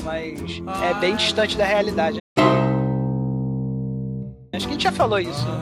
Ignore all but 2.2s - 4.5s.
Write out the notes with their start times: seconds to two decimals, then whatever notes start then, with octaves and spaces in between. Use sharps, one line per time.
2.37 C2 D#4 E5 C6